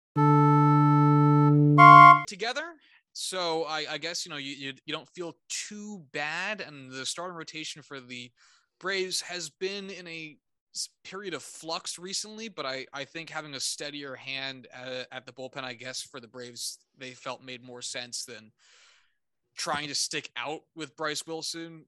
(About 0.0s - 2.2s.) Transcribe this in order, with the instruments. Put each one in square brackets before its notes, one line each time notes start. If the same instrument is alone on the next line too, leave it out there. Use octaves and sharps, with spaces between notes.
[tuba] D3 [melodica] A4
[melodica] F5 C6 C#6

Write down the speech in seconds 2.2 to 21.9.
together. So I, I guess you know you, you you don't feel too bad, and the starting rotation for the Braves has been in a period of flux recently. But I I think having a steadier hand at, at the bullpen, I guess for the Braves, they felt made more sense than trying to stick out with Bryce Wilson